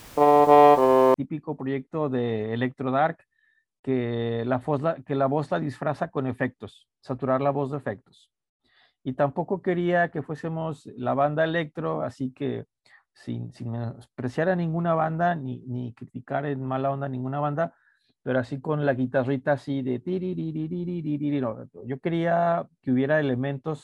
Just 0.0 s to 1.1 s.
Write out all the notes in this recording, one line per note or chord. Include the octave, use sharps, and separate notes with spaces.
D3
D3
C3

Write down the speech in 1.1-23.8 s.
típico proyecto de Electro Dark, que la, voz la, que la voz la disfraza con efectos, saturar la voz de efectos. Y tampoco quería que fuésemos la banda electro, así que sin, sin menospreciar a ninguna banda, ni, ni criticar en mala onda ninguna banda, pero así con la guitarrita así de no, yo quería que hubiera elementos,